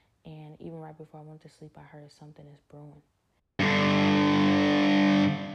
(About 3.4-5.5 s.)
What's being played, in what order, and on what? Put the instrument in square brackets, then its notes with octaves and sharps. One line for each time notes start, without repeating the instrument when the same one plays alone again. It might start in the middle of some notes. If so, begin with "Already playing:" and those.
[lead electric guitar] G2 D3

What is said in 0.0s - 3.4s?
And even right before I went to sleep, I heard something is brewing.